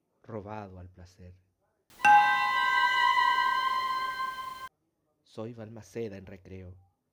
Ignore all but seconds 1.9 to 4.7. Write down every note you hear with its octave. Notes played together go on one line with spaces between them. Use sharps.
G#5 B5 C6 G6